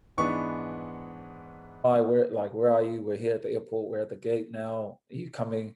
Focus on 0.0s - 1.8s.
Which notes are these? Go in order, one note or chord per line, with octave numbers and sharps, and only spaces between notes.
G#2 E3 G#3 B3 D4 C#6